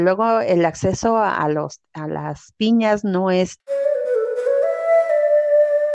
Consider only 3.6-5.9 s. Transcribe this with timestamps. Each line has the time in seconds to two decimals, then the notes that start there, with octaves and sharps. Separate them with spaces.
3.69 C#5
3.84 D5
3.95 B4
4.05 B4
4.15 A4
4.25 B4
4.36 B4
4.47 C#5
4.63 E5
5.10 D5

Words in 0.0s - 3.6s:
luego el acceso a, los, a las piñas no es